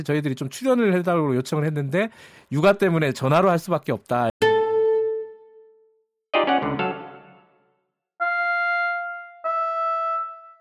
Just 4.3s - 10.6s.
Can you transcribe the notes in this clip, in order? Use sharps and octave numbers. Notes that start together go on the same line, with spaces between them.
A4
D#4 F4 G4 G#4 D5 D#5
C#4 D5 F#5
C#2 D3
F#3 A4 F5
F5
E5